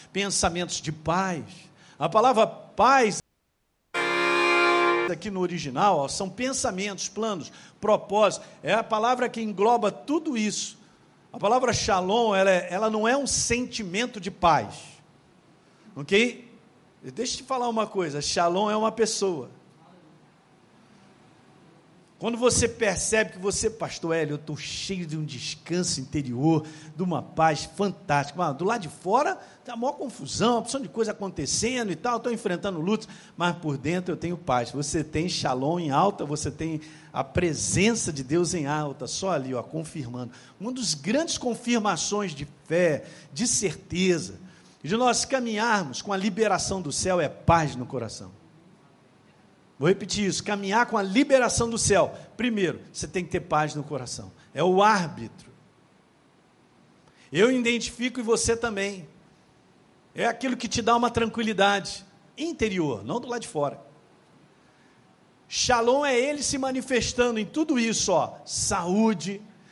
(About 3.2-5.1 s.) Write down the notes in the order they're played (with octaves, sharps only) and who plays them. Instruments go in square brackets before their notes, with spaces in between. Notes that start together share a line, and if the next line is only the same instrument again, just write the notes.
[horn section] C#3 F3 F4 A#4 D5 G#5